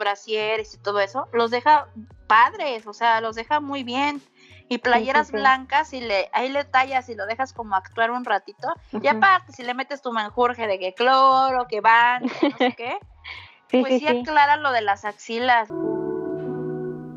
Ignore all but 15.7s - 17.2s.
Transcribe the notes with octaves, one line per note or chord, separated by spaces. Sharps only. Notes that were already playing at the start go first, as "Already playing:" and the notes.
Already playing: D#3 E4 F#4
A3
D#3
D#3
B3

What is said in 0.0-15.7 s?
brasieres y todo eso, los deja padres, o sea, los deja muy bien. Y playeras sí. blancas, y le, ahí le tallas y lo dejas como actuar un ratito. Y aparte, si le metes tu menjurje de que cloro, que van, no sé qué, Sí, pues sí, aclara lo de las axilas.